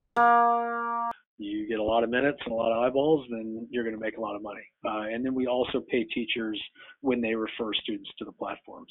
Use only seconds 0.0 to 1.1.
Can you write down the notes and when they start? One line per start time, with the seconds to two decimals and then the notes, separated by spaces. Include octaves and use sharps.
0.16 A#3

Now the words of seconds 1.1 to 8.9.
you get a lot of minutes and a lot of eyeballs, then you're going to make a lot of money. Uh, and then we also pay teachers when they refer students to the platform.